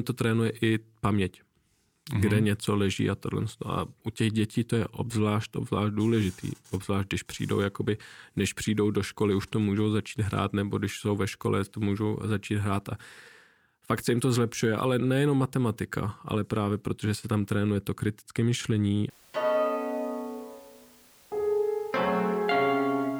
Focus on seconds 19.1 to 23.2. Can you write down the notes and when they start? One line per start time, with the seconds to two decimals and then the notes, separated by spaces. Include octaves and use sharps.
19.34 B3 C#4 A4 D#5
21.32 G#4 A4
21.94 F#3 A3 C4 G#4 C#5 G#5
22.49 C3 C#4 F5